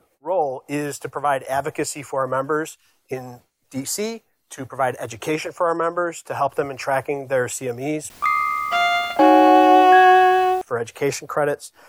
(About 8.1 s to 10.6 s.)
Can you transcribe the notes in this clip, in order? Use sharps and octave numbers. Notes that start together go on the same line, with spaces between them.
D6 D#6 C7
F5
D#4 F#4 C#5 G#5
G#6